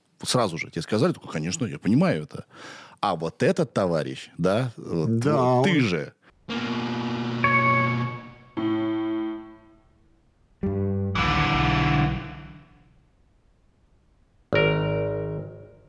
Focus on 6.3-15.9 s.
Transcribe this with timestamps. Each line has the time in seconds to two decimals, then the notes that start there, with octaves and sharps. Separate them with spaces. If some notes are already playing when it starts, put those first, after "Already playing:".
6.50 B2 A#3
7.44 C#5
8.57 A2
10.63 G2 G3
11.15 A#1 D#2 D3 E3
11.54 B1
14.53 G#1 A#4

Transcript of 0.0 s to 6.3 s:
Сразу же тебе сказали, только, конечно, я понимаю это. А вот этот товарищ, да, вот, Да, ты он- же,